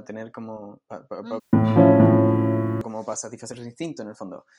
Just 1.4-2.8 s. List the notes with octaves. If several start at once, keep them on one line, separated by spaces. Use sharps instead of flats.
A2
F3 C#4 E4
A2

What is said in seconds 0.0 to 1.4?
tener como, mm.